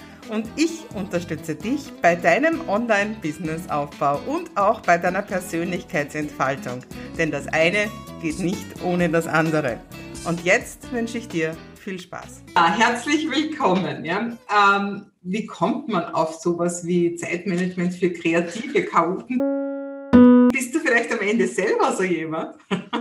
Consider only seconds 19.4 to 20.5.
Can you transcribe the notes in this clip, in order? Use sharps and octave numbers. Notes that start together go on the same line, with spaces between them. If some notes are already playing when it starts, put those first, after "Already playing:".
Already playing: C#4
B3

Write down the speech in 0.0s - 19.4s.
und ich unterstütze dich bei deinem Online-Business-Aufbau und auch bei deiner Persönlichkeitsentfaltung. Denn das eine geht nicht ohne das andere. Und jetzt wünsche ich dir viel Spaß. Ja, herzlich willkommen. Ja. Ähm, wie kommt man auf sowas wie Zeitmanagement für kreative Chaoten?